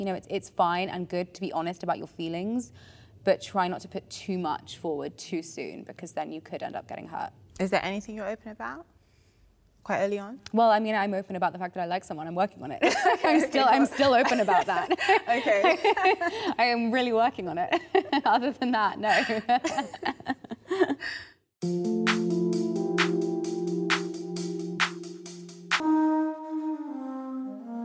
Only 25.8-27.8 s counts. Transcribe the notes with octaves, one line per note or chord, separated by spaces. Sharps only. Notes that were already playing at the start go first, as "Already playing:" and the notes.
Already playing: D#4
D#4
D#4
D4
C4
G#3
A#3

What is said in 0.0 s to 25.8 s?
You know, it's, it's fine and good to be honest about your feelings, but try not to put too much forward too soon because then you could end up getting hurt. Is there anything you're open about? Quite early on. Well, I mean, I'm open about the fact that I like someone. I'm working on it. I'm still, I'm still open about that. okay. I am really working on it. Other than that, no.